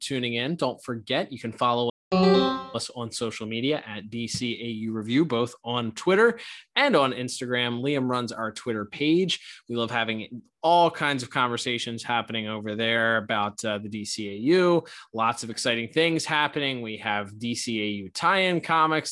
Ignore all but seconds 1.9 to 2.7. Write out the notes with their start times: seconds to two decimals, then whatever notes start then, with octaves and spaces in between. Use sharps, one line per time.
2.12 F#3
2.23 G4
2.34 C4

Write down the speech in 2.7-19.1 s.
us on social media at DCAU Review, both on Twitter and on Instagram. Liam runs our Twitter page. We love having all kinds of conversations happening over there about uh, the DCAU. Lots of exciting things happening. We have DCAU tie in comics